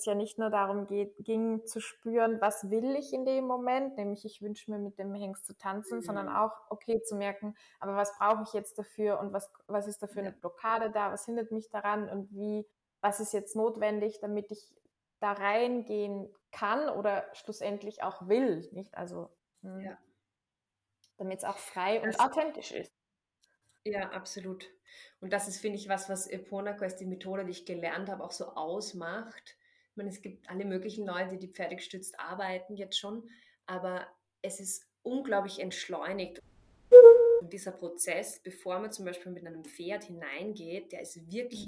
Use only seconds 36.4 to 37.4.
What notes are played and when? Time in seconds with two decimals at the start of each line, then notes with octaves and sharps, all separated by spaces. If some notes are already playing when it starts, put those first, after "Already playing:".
36.92 B4
37.03 A#4